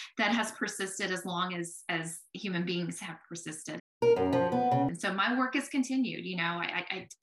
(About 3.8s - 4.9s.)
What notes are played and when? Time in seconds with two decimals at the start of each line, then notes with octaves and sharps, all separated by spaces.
4.02 A#4
4.16 F#2
4.33 F3
4.52 B3
4.71 C#3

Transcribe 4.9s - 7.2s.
And so my work has continued you know I, I,